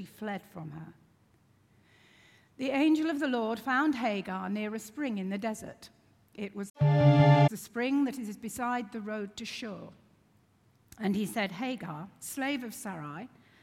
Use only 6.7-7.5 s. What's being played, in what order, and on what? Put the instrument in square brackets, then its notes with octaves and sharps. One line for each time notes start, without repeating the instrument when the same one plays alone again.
[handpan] D3 [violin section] D4 G#4 D5 F5
[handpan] C#3
D3